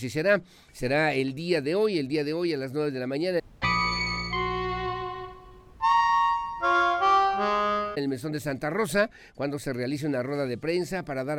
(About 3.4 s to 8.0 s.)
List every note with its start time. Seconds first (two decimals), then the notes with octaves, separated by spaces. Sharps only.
3.63 A#1 B5 D6 D#6 C#7
4.33 F#4 C6
5.83 A#5 C#6
6.62 F4 C#5 F5
7.01 G4
7.36 G#3